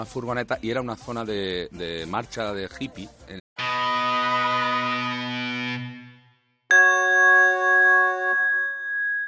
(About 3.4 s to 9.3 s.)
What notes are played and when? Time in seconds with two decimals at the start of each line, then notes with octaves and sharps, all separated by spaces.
3.59 B2 B4 D#5
6.71 F#4 C#5 G#6